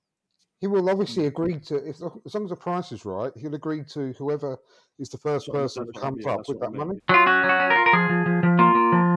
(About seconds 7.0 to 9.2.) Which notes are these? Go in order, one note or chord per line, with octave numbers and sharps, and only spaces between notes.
F#3 F4
C#4 F#4
F#3
F#4
C#4
A#4
F4
A#4
F3 G#4
F3
F3
F3
A#3 F4
A#3
F3